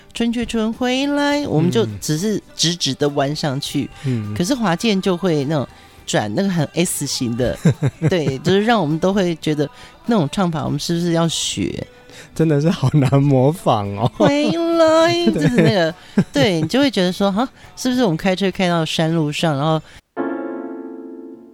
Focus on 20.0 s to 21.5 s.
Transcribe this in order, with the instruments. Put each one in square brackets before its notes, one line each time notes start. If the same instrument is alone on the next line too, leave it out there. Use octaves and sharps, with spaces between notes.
[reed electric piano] A#3 C4 C#4 E4 F4 A4